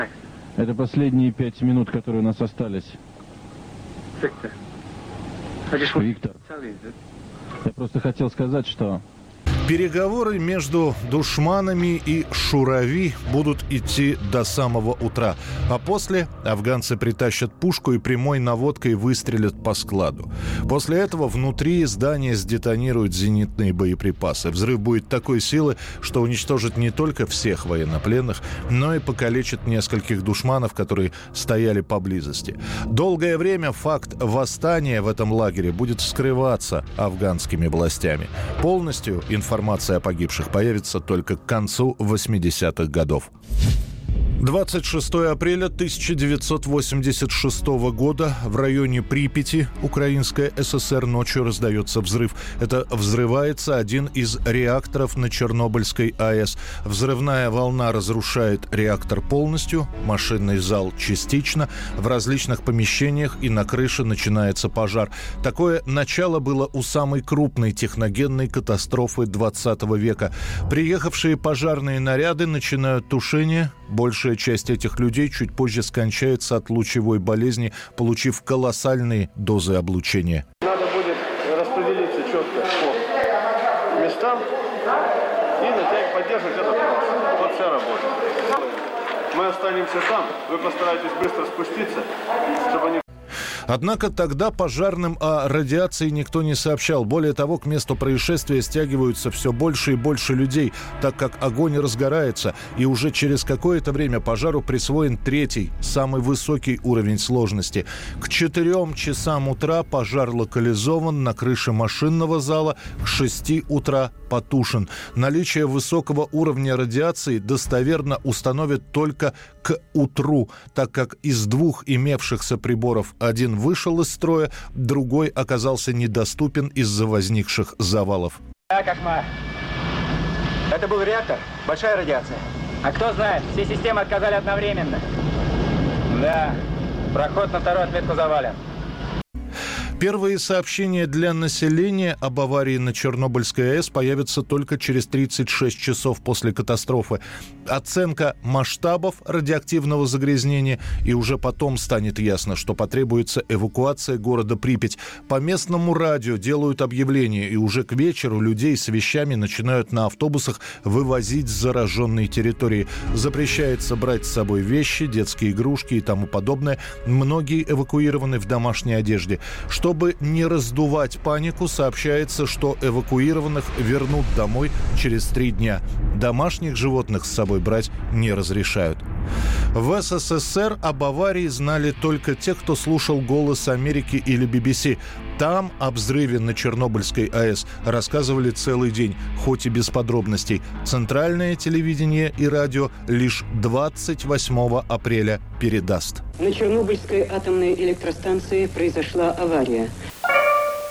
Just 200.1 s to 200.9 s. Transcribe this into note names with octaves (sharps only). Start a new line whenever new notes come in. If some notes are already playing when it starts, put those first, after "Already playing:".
F5
C#5
D5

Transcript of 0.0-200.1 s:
это последние пять минут, которые у нас остались. Виктор, я просто хотел сказать, что Переговоры между душманами и Шурави будут идти до самого утра. А после афганцы притащат пушку и прямой наводкой выстрелят по складу. После этого внутри здания сдетонируют зенитные боеприпасы. Взрыв будет такой силы, что уничтожит не только всех военнопленных, но и покалечит нескольких душманов, которые стояли поблизости. Долгое время факт восстания в этом лагере будет скрываться афганскими властями. Полностью информация информация о погибших появится только к концу 80-х годов. 26 апреля 1986 года в районе Припяти Украинская ССР ночью раздается взрыв. Это взрывается один из реакторов на Чернобыльской АЭС. Взрывная волна разрушает реактор полностью, машинный зал частично. В различных помещениях и на крыше начинается пожар. Такое начало было у самой крупной техногенной катастрофы 20 века. Приехавшие пожарные наряды начинают тушение. Большая часть этих людей чуть позже скончается от лучевой болезни, получив колоссальные дозы облучения. Надо будет распределиться четко по местам и натягивать, поддерживать этот трос. Вот вся работа. Мы останемся там, вы постарайтесь быстро спуститься, чтобы они Однако тогда пожарным о радиации никто не сообщал. Более того, к месту происшествия стягиваются все больше и больше людей, так как огонь разгорается, и уже через какое-то время пожару присвоен третий, самый высокий уровень сложности. К четырем часам утра пожар локализован на крыше машинного зала, к шести утра потушен. Наличие высокого уровня радиации достоверно установят только к утру, так как из двух имевшихся приборов один вышел из строя, другой оказался недоступен из-за возникших завалов. Да, Кошмар. Это был реактор? Большая радиация? А кто знает, все системы отказали одновременно. Да, проход на вторую отметку завален. Первые сообщения для населения об аварии на Чернобыльской АЭС появятся только через 36 часов после катастрофы. Оценка масштабов радиоактивного загрязнения, и уже потом станет ясно, что потребуется эвакуация города Припять. По местному радио делают объявление, и уже к вечеру людей с вещами начинают на автобусах вывозить с зараженной территории. Запрещается брать с собой вещи, детские игрушки и тому подобное. Многие эвакуированы в домашней одежде. Что чтобы не раздувать панику, сообщается, что эвакуированных вернут домой через три дня. Домашних животных с собой брать не разрешают. В СССР об аварии знали только те, кто слушал «Голос Америки» или BBC. Там о взрыве на Чернобыльской АЭС рассказывали целый день, хоть и без подробностей. Центральное телевидение и радио лишь 28 апреля передаст. На Чернобыльской атомной электростанции произошла авария.